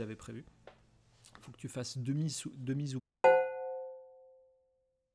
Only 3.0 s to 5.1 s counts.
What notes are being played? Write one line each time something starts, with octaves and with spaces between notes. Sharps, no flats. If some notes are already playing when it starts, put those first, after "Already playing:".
C5 F#5 A5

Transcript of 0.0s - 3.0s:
avaient prévu. Il faut que tu fasses deux mises ou